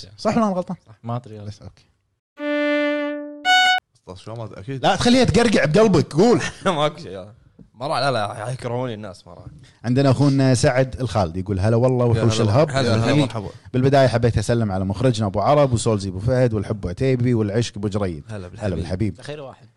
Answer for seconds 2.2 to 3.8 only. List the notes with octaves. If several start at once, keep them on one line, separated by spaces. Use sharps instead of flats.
D4
F#5